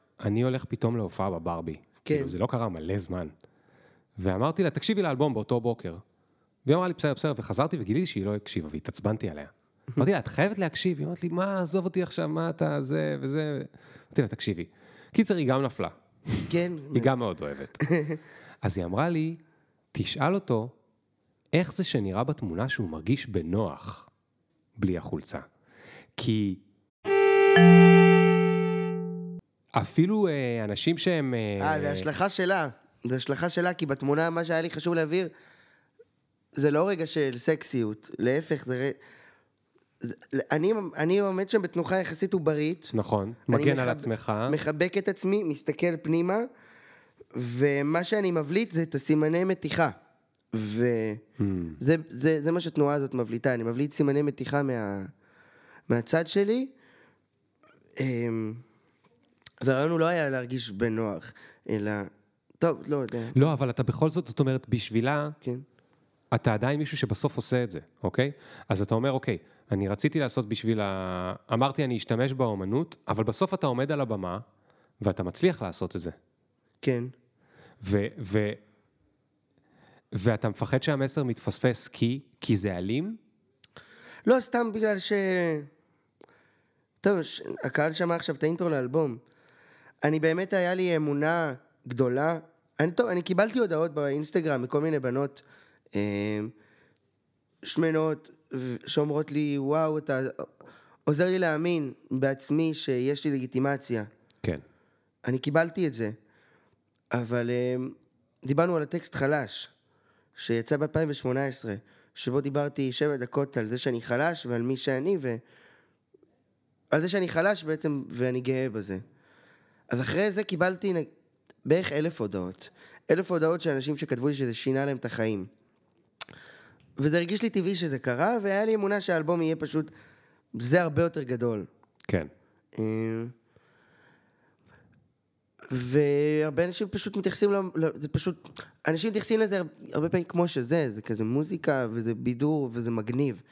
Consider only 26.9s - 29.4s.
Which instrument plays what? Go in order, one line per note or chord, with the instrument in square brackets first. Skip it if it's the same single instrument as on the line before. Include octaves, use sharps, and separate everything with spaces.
[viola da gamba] G4 A4
[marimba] F3